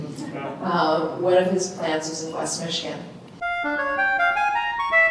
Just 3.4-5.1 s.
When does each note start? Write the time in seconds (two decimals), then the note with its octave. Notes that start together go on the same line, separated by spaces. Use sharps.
3.42 F5
3.64 D4
3.78 C#5
3.98 G5
4.19 F5
4.36 G#5
4.55 A#5
4.79 C#6
4.92 E5